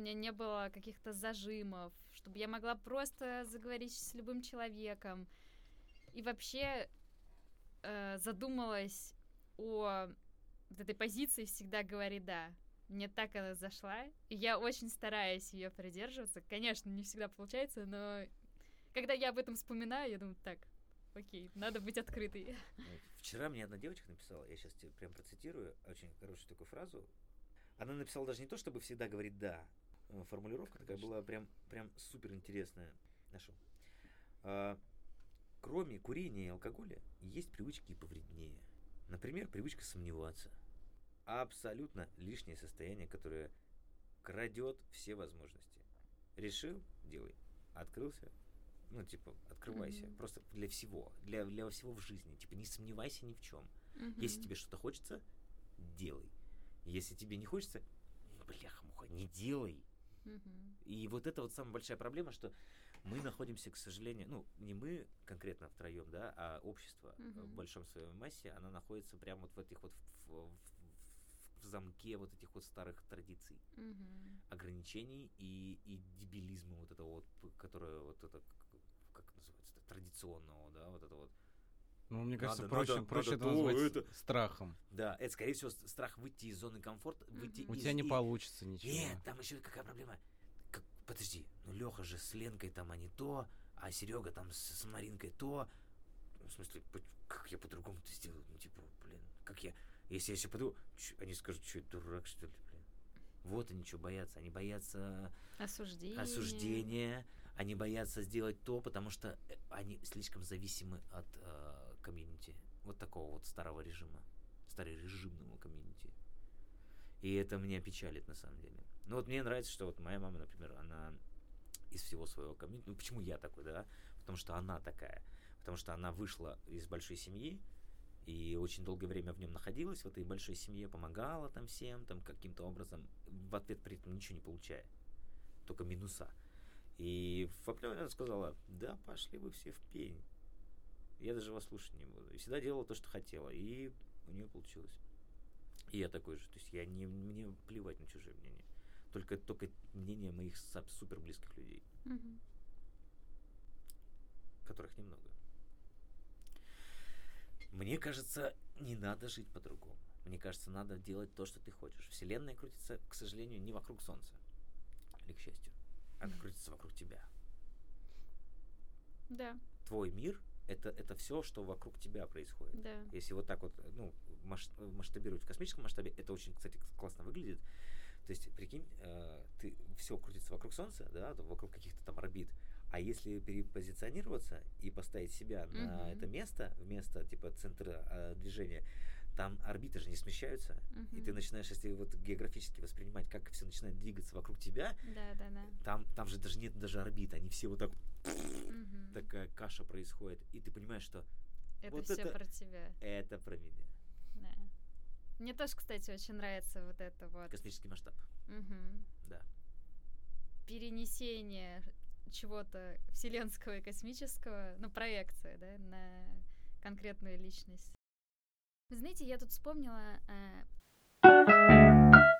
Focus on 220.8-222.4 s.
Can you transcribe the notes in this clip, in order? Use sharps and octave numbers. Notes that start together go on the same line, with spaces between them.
D4 F#4
G#3 E5 E6
D2
E5 F6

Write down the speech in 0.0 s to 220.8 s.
меня не было каких-то зажимов, чтобы я могла просто заговорить с любым человеком. И вообще э, задумалась о вот этой позиции всегда говори да. Мне так она зашла, и я очень стараюсь ее придерживаться. Конечно, не всегда получается, но когда я об этом вспоминаю, я думаю, так, окей, надо быть открытой. Вчера мне одна девочка написала, я сейчас тебе прям процитирую, очень хорошую такую фразу. Она написала даже не то, чтобы всегда говорить «да». Э, Формулировка такая была прям, прям супер интересная. Нашел. А, кроме курения и алкоголя, есть привычки и повреднее. Например, привычка сомневаться. Абсолютно лишнее состояние, которое крадет все возможности. Решил– делай. Открылся– ну, типа, открывайся. Мгм. Просто для всего. Для, для всего в жизни. Типа, не сомневайся ни в чем. Если тебе что-то хочется, делай. Если тебе не хочется, бляха-муха, не делай. Мгм. И вот это вот самая большая проблема, что мы находимся, к сожалению, ну, не мы конкретно втроем, да, а общество э, в большом своей массе, оно находится прямо вот в этих вот в, в- в- замке вот этих вот старых традиций, Мгм. ограничений и, и дебилизма вот этого вот, которое вот это, как называется, традиционного, да, вот это вот. Ну, мне кажется, Надо- проще, надо- проще надо это то, назвать это. страхом. Да, это, скорее всего, страх выйти из зоны комфорта, выйти. У из- тебя не и- получится ничего. Нет, там еще какая проблема. Как, подожди, ну Леха же с Ленкой там они то, а Серега там с, с Маринкой то. Ну, В смысле, как я по-другому это сделаю? Ну, типа, блин, как я... Если я себе подумаю, они скажут, что я дурак, что ли, блин. Вот они что боятся. Они боятся Осуждение. осуждения, они боятся сделать то, потому что э, они слишком зависимы от э, комьюнити. Вот такого вот старого режима, старорежимного комьюнити. И это меня печалит на самом деле. Ну вот мне нравится, что вот моя мама, например, она из всего своего комьюнити, ну почему я такой, да? Потому что она такая. Потому что она вышла из большой семьи, И очень долгое время в нем находилась, в этой большой семье, помогала там всем, там каким-то образом, в ответ при этом ничего не получая, только минуса. И в определенный момент сказала, да, пошли вы все в пень. Я даже вас слушать не буду. И всегда делала то, что хотела. И у нее получилось. И я такой же. То есть я не, мне плевать на чужие мнения. Только, только мнение моих супер близких людей, Мгм. которых немного. Мне кажется, не надо жить по-другому. Мне кажется, надо делать то, что ты хочешь. Вселенная крутится, к сожалению, не вокруг Солнца. Или к счастью. Она крутится вокруг тебя. Да, Твой мир это, это все, что вокруг тебя происходит. да. Если вот так вот, ну, маш- масштабировать в космическом масштабе, это очень, кстати, классно выглядит. То есть, прикинь, э, ты все крутится вокруг Солнца, да, вокруг каких-то там орбит. А если перепозиционироваться и поставить себя на Мгм. это место, вместо типа центра э, движения, там орбиты же не смещаются, и ты начинаешь, если вот географически воспринимать, как все начинает двигаться вокруг тебя, Да, да, да. там, там же даже нет даже орбит, они все вот так, Мгм. такая каша происходит, и ты понимаешь, что Это вот все это- про тебя. это про меня. Да. Мне тоже, кстати, очень нравится вот это вот Космический масштаб, мгм, да. перенесение чего-то вселенского и космического, ну, проекция, да, на конкретную личность. Вы знаете, я тут вспомнила э,